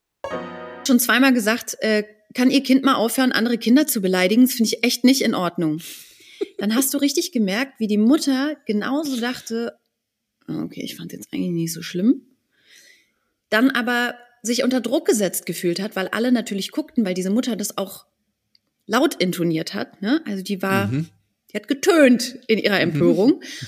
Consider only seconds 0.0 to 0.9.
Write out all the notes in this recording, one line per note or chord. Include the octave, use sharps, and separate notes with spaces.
C#5
F#2 F3 B3 D#5